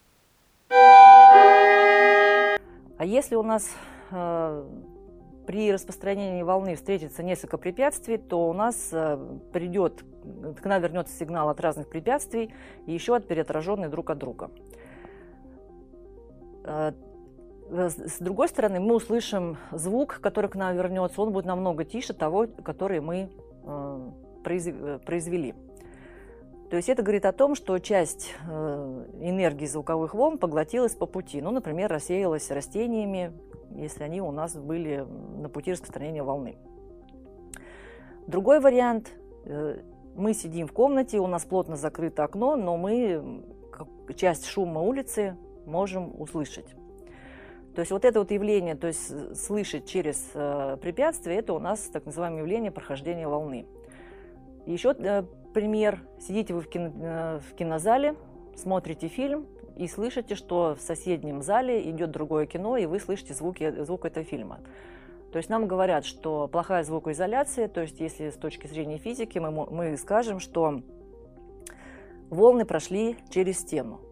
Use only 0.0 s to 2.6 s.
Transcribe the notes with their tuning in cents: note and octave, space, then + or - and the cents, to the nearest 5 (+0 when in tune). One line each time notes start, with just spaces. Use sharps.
B4 +0 G5 +0
G#4 -30 D#5 +0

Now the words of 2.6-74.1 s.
А если у нас э, при распространении волны встретится несколько препятствий, то у нас э, придет, к нам вернется сигнал от разных препятствий и еще от переотраженных друг от друга. Э, с другой стороны, мы услышим звук, который к нам вернется, он будет намного тише того, который мы э, э, произвели. То есть это говорит о том, что часть энергии звуковых волн поглотилась по пути. Ну, например, рассеялась растениями, если они у нас были на пути распространения волны. Другой вариант. Мы сидим в комнате, у нас плотно закрыто окно, но мы часть шума улицы можем услышать. То есть вот это вот явление, то есть слышать через э, препятствие, это у нас так называемое явление прохождения волны. Еще э, пример. Сидите вы в, кино, э, в кинозале, смотрите фильм и слышите, что в соседнем зале идет другое кино, и вы слышите звуки, звук этого фильма. То есть нам говорят, что плохая звукоизоляция, то есть если с точки зрения физики мы, мы скажем, что волны прошли через стену.